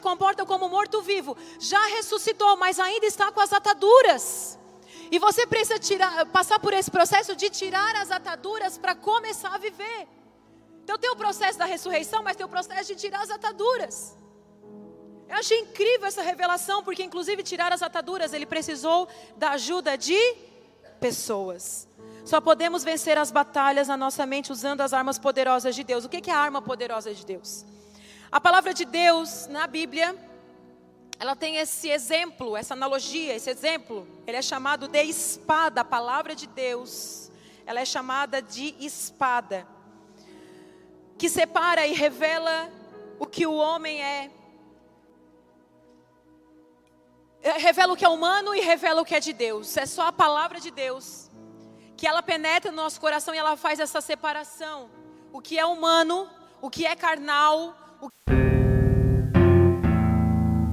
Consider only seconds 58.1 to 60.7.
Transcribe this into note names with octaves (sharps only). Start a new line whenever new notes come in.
D1 A1 C3
F#2 C3 F3
E2 A2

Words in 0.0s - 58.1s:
comportam como morto-vivo. Já ressuscitou, mas ainda está com as ataduras. E você precisa tirar, passar por esse processo de tirar as ataduras para começar a viver. Então tem o processo da ressurreição, mas tem o processo de tirar as ataduras. Eu achei incrível essa revelação, porque inclusive tirar as ataduras, ele precisou da ajuda de pessoas. Só podemos vencer as batalhas na nossa mente usando as armas poderosas de Deus. O que é a arma poderosa de Deus? A palavra de Deus na Bíblia, ela tem esse exemplo, essa analogia, esse exemplo. Ele é chamado de espada. A palavra de Deus, ela é chamada de espada, que separa e revela o que o homem é. é revela o que é humano e revela o que é de Deus. É só a palavra de Deus que ela penetra no nosso coração e ela faz essa separação. O que é humano, o que é carnal, o